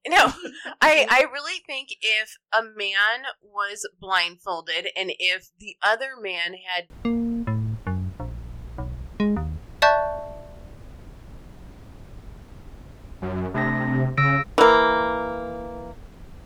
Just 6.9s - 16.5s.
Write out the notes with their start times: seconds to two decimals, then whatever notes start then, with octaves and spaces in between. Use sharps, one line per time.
7.05 A#3
7.47 A2
7.87 F#2
8.20 A#1
8.78 B1
9.20 G#3
9.36 D#2
9.82 D5 E5 A5 C#6 F#6 G6
13.22 F#2
13.54 C3 A3 D4 A#6
14.17 C#3 E6 A#6 D7
14.58 E3 A#3